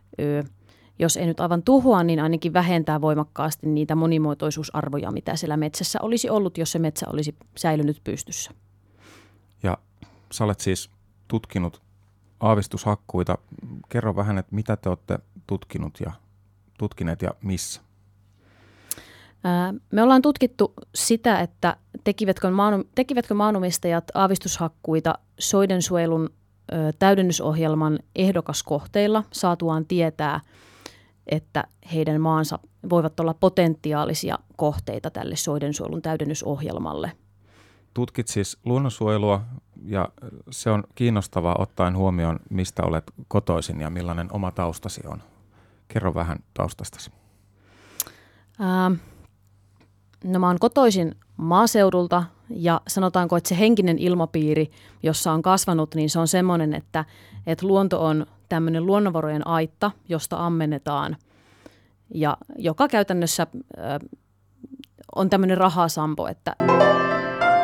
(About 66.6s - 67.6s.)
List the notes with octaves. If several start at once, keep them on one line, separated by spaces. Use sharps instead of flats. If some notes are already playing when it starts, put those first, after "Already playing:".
Already playing: C3 F3 E5
C5
D5
E5
F5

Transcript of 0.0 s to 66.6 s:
ö, jos ei nyt aivan tuhoa, niin ainakin vähentää voimakkaasti niitä monimuotoisuusarvoja, mitä siellä metsässä olisi ollut, jos se metsä olisi säilynyt pystyssä. Ja sä olet siis tutkinut aavistushakkuita. Kerro vähän, että mitä te olette tutkinut ja tutkineet ja missä? Me ollaan tutkittu sitä, että tekivätkö, maanu, tekivätkö maanomistajat aavistushakkuita soidensuojelun täydennysohjelman ehdokaskohteilla saatuaan tietää– että heidän maansa voivat olla potentiaalisia kohteita tälle soidensuojelun täydennysohjelmalle. Tutkit siis luonnonsuojelua ja se on kiinnostavaa ottaen huomioon, mistä olet kotoisin ja millainen oma taustasi on. Kerro vähän taustastasi. Ää, no mä oon kotoisin maaseudulta ja sanotaanko, että se henkinen ilmapiiri, jossa on kasvanut, niin se on semmoinen, että, että luonto on tämmöinen luonnonvarojen aitta, josta ammennetaan ja joka käytännössä on tämmöinen rahasampo, että,